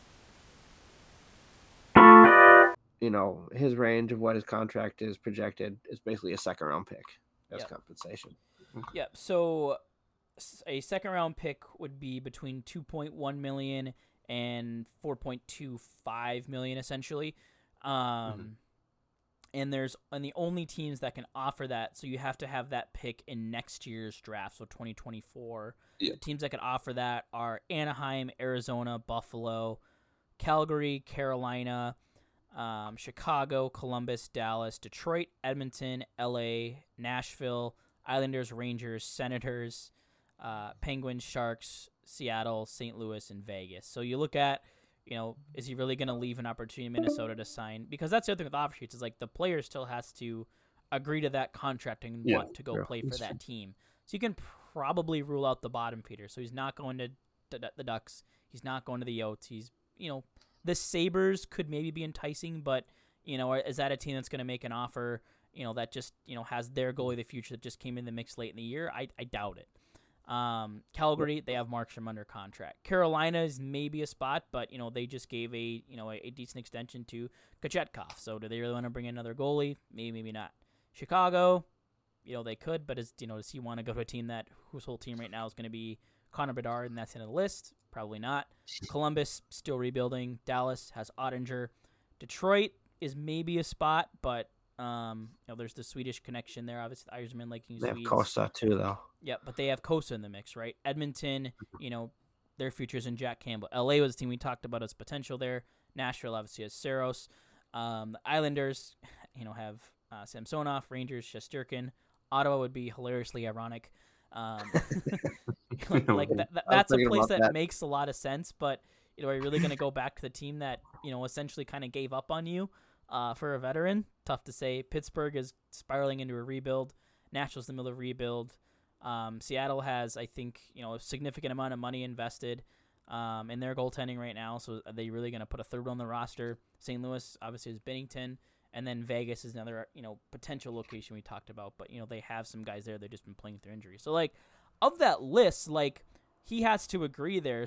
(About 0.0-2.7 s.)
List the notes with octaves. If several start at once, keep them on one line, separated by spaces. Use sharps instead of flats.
A3 F4 A4 B5 C#6
F4 G4 B4 D5 D#5